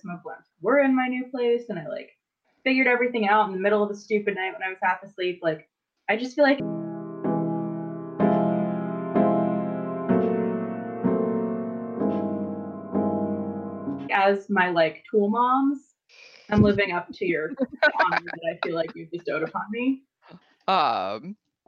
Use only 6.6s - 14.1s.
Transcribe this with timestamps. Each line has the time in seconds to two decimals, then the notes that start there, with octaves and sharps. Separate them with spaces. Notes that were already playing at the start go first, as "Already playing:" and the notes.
Already playing: C3 E3 G#3
7.24 C3 E3 G#3
8.19 C3 F3 G#3 C4 E4
9.14 C3 F3 G#3 C4 E4
10.09 A#2 F#3 A3 C4
11.03 A#2 F#3 A3 C4
11.97 G2 D#3 G#3 C4 E4
12.92 G2 D#3 G#3 C4 E4
13.87 C#3